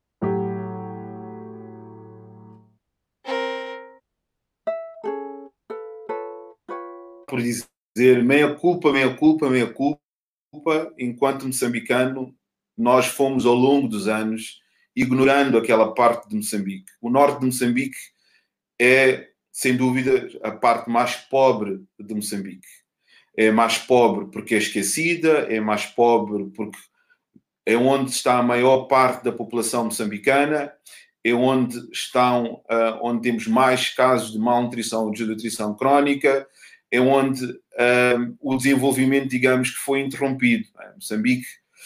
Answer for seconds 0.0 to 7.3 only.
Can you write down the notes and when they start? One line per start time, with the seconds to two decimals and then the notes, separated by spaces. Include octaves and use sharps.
0.21 A2 F#3 F#4 G4
3.25 C4 A#4
4.67 E5
5.04 C#4 G#4 A4
5.70 A4 B4 F5
6.09 F4 A4 B4 C#5
6.68 F4 B4 C#5 G5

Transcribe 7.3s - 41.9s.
por dizer dizer meia culpa, meia culpa, meia culpa, enquanto moçambicano, nós fomos ao longo dos anos ignorando aquela parte de Moçambique. O norte de Moçambique é, sem dúvida, a parte mais pobre de Moçambique. é mais pobre porque é esquecida, é mais pobre porque é onde está a maior parte da população moçambicana, é onde estão, uh, onde temos mais casos de malnutrição ou desnutrição crónica, é onde uh, o desenvolvimento, digamos, que foi interrompido. É? Moçambique,